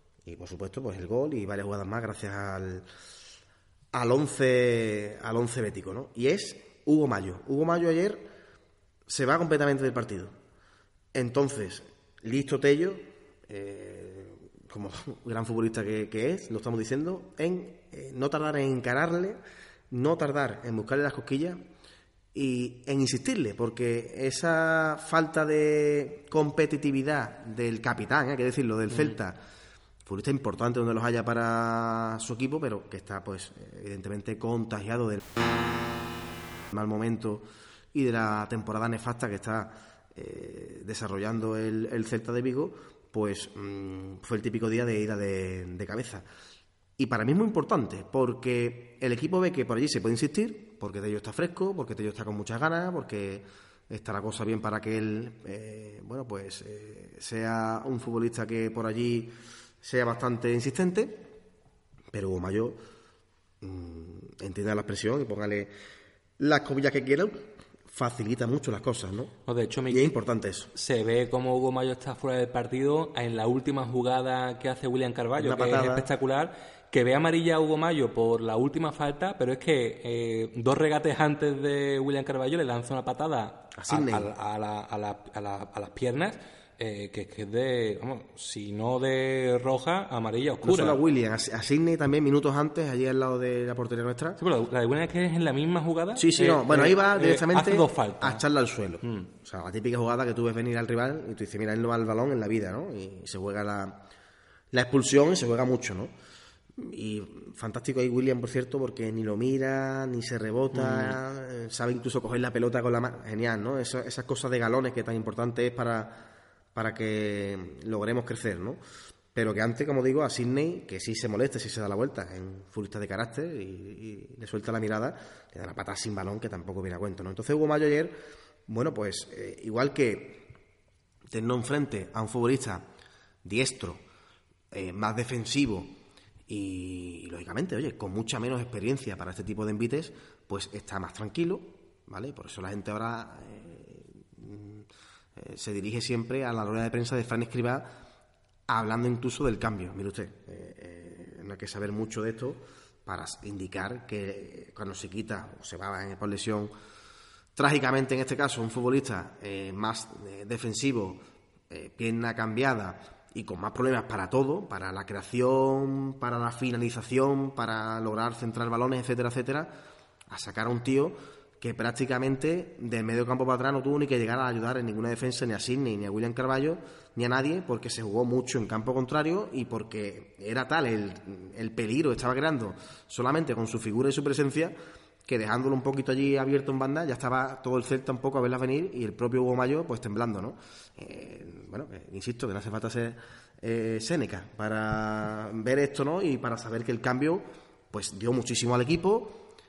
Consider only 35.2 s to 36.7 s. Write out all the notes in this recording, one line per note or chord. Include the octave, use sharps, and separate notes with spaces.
E2 A#2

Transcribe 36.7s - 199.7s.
mal momento y de la temporada nefasta que está eh, desarrollando el, Celta de Vigo, pues mm, fue el típico día de ida de, cabeza. Y para mí es muy importante, porque el equipo ve que por allí se puede insistir, porque Tello está fresco, porque Tello está con muchas ganas, porque está la cosa bien para que él, eh, bueno, pues eh, sea un futbolista que por allí sea bastante insistente, pero Hugo Mayo mm, entienda la expresión y póngale las cobillas que quiera, facilita mucho las cosas, ¿no? de hecho, y es importante eso. Se ve como Hugo Mayo está fuera del partido en la última jugada que hace William Carballo, que es espectacular, que ve amarilla a Hugo Mayo por la última falta, pero es que eh, dos regates antes de William Carballo le lanza una patada a, a las piernas eh, que, es de, vamos, si no de roja, amarilla oscura. No solo a William, a, Sidney también minutos antes, allí al lado de la portería nuestra. Sí, pero la de William es que es en la misma jugada. Sí, sí, no. Eh, bueno, ahí va eh, directamente dos a echarla al suelo. Mm. O sea, la típica jugada que tú ves venir al rival y tú dices, mira, él no va al balón en la vida, ¿no? Y se juega la, la expulsión y se juega mucho, ¿no? Y fantástico ahí William, por cierto, porque ni lo mira, ni se rebota, mm. sabe incluso coger la pelota con la mano. Genial, ¿no? esas cosas de galones que tan importante es para para que logremos crecer, ¿no? Pero que antes, como digo, a Sidney, que sí se moleste, sí se da la vuelta, en futbolista de carácter y, le suelta la mirada, le da la patada sin balón, que tampoco viene a cuento, ¿no? Entonces Hugo Mayo ayer, bueno, pues eh, igual que tener enfrente a un futbolista diestro, eh, más defensivo y, lógicamente, oye, con mucha menos experiencia para este tipo de envites, pues está más tranquilo, ¿vale? Por eso la gente ahora... Eh, eh, se dirige siempre a la rueda de prensa de Fran Escribá hablando incluso del cambio. Mire usted, eh, eh, no hay que saber mucho de esto para indicar que cuando se quita o se va por lesión, trágicamente en este caso, un futbolista más defensivo, pierna cambiada y con más problemas para todo, para la creación, para la finalización, para lograr centrar balones, etcétera, etcétera, a sacar a un tío que prácticamente del medio campo para atrás no tuvo ni que llegar a ayudar en ninguna defensa ni a Sidney, ni a William Carballo, ni a nadie, porque se jugó mucho en campo contrario y porque era tal el, el peligro que estaba creando solamente con su figura y su presencia que dejándolo un poquito allí abierto en banda, ya estaba todo el Celta un poco a verla venir y el propio Hugo Mayo pues temblando, ¿no? Eh, bueno, insisto, que no hace falta ser eh, Séneca para ver esto, ¿no? Y para saber que el cambio pues dio muchísimo al equipo,